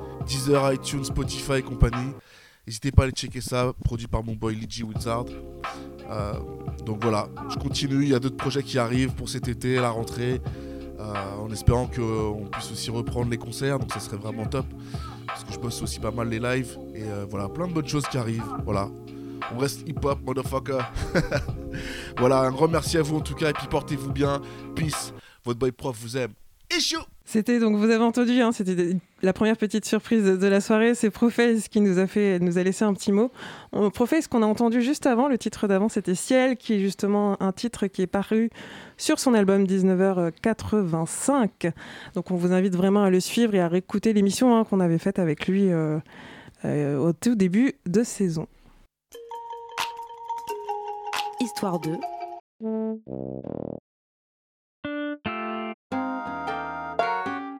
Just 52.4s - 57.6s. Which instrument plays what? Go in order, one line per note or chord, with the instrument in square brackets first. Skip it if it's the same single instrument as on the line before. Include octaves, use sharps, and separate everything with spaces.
[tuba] A3
C2
D#1
[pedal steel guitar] D4
A3 F4 G4 E6
[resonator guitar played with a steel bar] G#3 [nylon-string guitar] C4 [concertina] D#4 F5
[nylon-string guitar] E2 C#4
[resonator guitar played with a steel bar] A#3 A4 G5
[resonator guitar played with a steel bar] F#3 A4 A#4 [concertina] F#4 C#5 [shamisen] F5
[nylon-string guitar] C#4 [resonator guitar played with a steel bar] G4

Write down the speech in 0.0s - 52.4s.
Deezer, iTunes, Spotify et compagnie. N'hésitez pas à aller checker ça, produit par mon boy Ligi Wizard. Euh, donc voilà, je continue, il y a d'autres projets qui arrivent pour cet été, la rentrée, euh, en espérant qu'on puisse aussi reprendre les concerts, donc ça serait vraiment top. Parce que je bosse aussi pas mal les lives, et euh, voilà, plein de bonnes choses qui arrivent, voilà. On reste hip-hop, motherfucker. voilà, un grand merci à vous en tout cas, et puis portez-vous bien. Peace, votre boy prof vous aime. Issue C'était donc, vous avez entendu, hein, c'était la première petite surprise de, la soirée. C'est Prophèse qui nous a, fait, nous a laissé un petit mot. On, Prophèse qu'on a entendu juste avant, le titre d'avant, c'était Ciel, qui est justement un titre qui est paru sur son album 19h85. Donc on vous invite vraiment à le suivre et à réécouter l'émission hein, qu'on avait faite avec lui euh, euh, au tout début de saison. Histoire 2